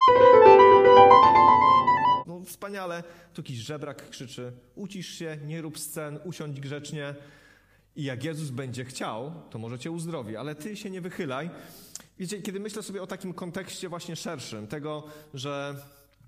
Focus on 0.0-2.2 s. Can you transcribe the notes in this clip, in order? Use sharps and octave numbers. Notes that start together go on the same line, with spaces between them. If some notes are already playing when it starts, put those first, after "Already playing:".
C6
B4 B5
C5
B4
B5
A4
G4 A5
G4 B5
G4
B4 B5
G5
B5 C6
A5
A5 C6
B5
C6
B5
A5
B5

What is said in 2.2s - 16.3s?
No wspaniale. Tu jakiś żebrak krzyczy, ucisz się, nie rób scen, usiądź grzecznie. I jak Jezus będzie chciał, to może cię uzdrowi, ale ty się nie wychylaj. Wiecie, kiedy myślę sobie o takim kontekście właśnie szerszym, tego, że,